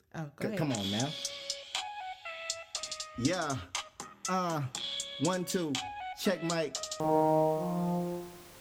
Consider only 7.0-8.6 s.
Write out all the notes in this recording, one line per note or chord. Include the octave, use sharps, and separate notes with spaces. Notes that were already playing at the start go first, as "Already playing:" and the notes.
Already playing: D#3
F3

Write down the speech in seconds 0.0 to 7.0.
Oh, go C-. Come on now. Yeah. Uh, one, two. Check mic.